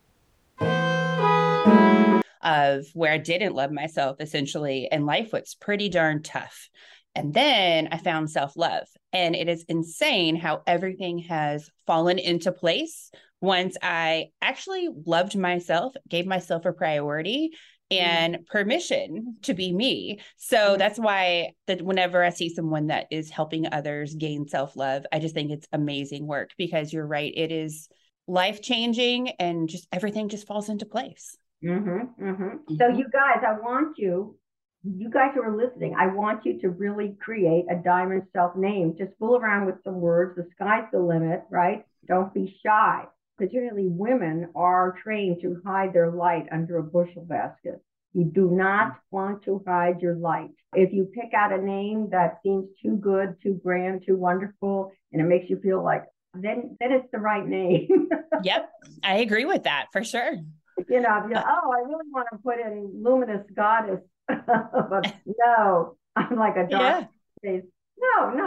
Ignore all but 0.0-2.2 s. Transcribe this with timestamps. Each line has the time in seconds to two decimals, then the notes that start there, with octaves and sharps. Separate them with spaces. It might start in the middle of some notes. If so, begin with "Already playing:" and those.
0.61 E3 B3 C5
1.19 G#4 B4
1.65 F#3 G#3 A3 E4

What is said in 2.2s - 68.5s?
of where I didn't love myself essentially, and life was pretty darn tough. And then I found self love. And it is insane how everything has fallen into place once I actually loved myself, gave myself a priority. And permission to be me. So mm-hmm. that's why that whenever I see someone that is helping others gain self-love, I just think it's amazing work because you're right, it is life-changing and just everything just falls into place. Mm-hmm, mm-hmm. So you guys, I want you, you guys who are listening, I want you to really create a diamond self name. Just fool around with some words. The sky's the limit, right? Don't be shy particularly women, are trained to hide their light under a bushel basket. You do not want to hide your light. If you pick out a name that seems too good, too grand, too wonderful, and it makes you feel like, then then it's the right name. yep, I agree with that for sure. You know, you uh, oh, I really want to put in luminous goddess, but no, I'm like a dark yeah. No, no.